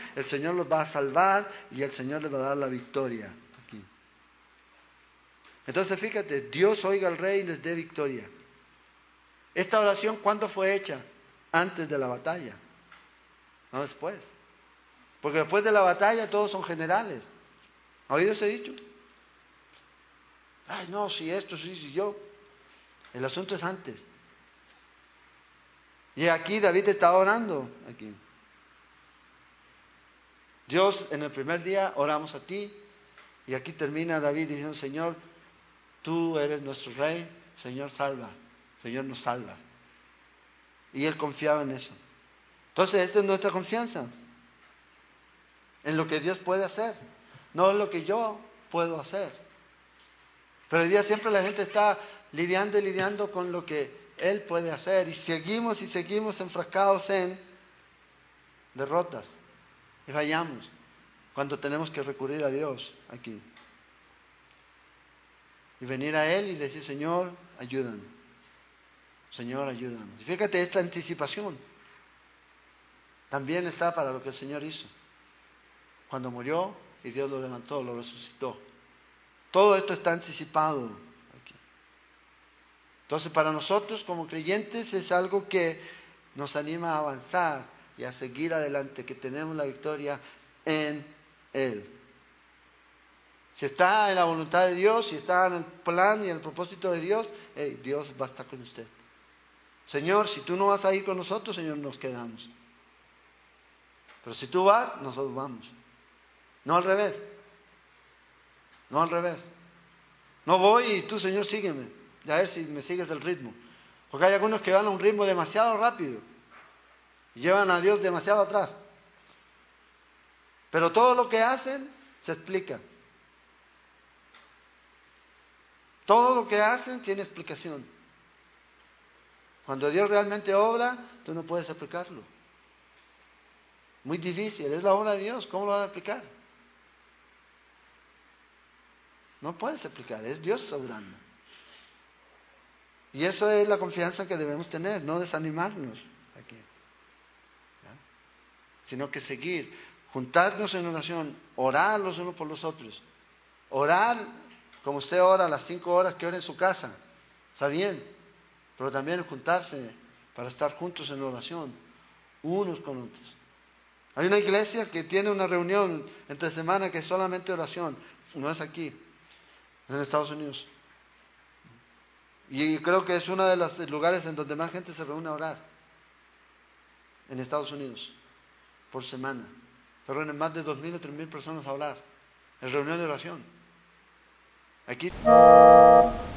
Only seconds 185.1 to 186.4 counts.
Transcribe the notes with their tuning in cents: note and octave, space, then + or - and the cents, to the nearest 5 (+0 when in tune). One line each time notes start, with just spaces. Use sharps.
E3 +0 A#3 +0 D#5 +0